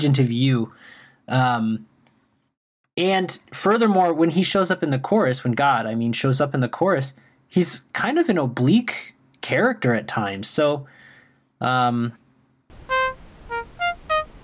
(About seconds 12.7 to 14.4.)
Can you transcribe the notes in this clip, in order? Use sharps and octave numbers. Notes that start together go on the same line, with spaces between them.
C5
A#4
F5
D#5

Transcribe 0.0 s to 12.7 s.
agentive you. Um, and furthermore, when he shows up in the chorus, when God, I mean, shows up in the chorus, he's kind of an oblique character at times. So, um,